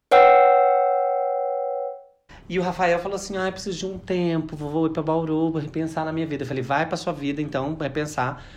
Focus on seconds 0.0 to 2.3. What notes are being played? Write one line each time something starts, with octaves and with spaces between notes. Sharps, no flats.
B4 C#5 F#5 G5 E6